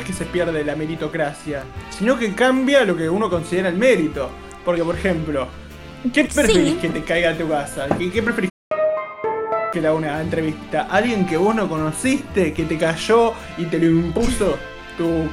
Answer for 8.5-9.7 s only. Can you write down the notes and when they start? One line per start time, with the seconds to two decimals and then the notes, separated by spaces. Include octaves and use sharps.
8.71 D#5
8.97 C6
9.24 A4
9.52 E5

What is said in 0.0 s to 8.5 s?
que se pierde la meritocracia, sino que cambia lo que uno considera el mérito. Porque, por ejemplo, ¿qué preferís Sí. que te caiga a tu casa? ¿Qué, qué preferís